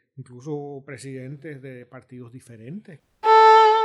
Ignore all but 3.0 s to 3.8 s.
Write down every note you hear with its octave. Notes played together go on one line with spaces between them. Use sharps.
A4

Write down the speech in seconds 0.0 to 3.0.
incluso presidentes de partidos diferentes